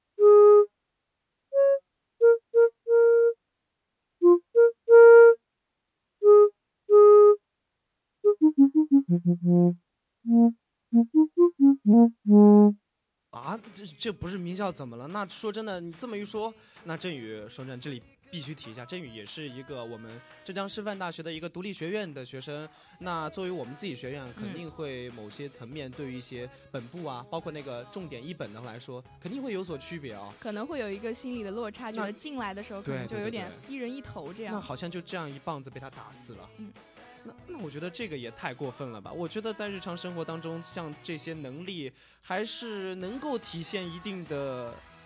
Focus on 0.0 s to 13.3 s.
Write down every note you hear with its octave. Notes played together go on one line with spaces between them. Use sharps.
G#4
C#5
A#4
A#4
A#4
F4
A#4
A#4
G#4
G#4
G#4
D#4
C#4
D#4
C#4
F3
F3
F3
A#3
A#3
D#4
F4
C#4
G#3
A#3
G#3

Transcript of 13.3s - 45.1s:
啊，这这不是名校怎么了？那说真的，你这么一说，那振宇说真的，这里必须提一下，振宇也是一个我们浙江师范大学的一个独立学院的学生。那作为我们自己学院，肯定会某些层面对于一些本部啊，包括那个重点一本的来说，肯定会有所区别啊。可能会有一个心理的落差，觉那得进来的时候可能就有点对低人一头这样。那好像就这样一棒子被他打死了。嗯，那那我觉得这个也太过分了吧？我觉得在日常生活当中，像这些能力还是能够体现一定的、